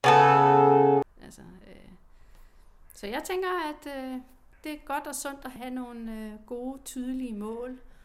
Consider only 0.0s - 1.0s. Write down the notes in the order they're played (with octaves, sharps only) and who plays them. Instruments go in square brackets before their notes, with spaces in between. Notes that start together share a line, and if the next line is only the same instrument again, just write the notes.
[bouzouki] C#3 B3 A4